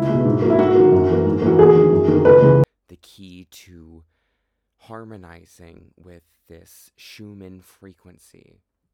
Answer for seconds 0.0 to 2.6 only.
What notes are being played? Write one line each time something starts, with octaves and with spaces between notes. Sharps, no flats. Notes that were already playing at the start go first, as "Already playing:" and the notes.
Already playing: C#2 E4
B2 G#3
G#2
F#3 A#3
E4
G#2 F#4
D#3 F#3 A#3
F#2
E3 A#3
G#2
E3 A#3 F#4
E2 G#4
D#3 F#3
F#2
D#3 F#3 A#3
C#2 B4
C#3 E3 G#3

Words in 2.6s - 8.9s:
the key to harmonizing with this Schumann frequency.